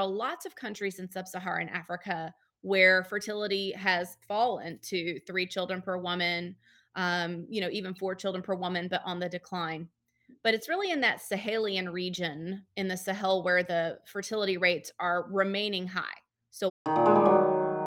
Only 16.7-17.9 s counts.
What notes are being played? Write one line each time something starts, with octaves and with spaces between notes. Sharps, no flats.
D#3
A#2
G#3
G3
F#3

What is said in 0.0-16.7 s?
are lots of countries in sub Saharan Africa where fertility has fallen to three children per woman, um, you know, even four children per woman, but on the decline but it's really in that Sahelian region in the Sahel where the fertility rates are remaining high. So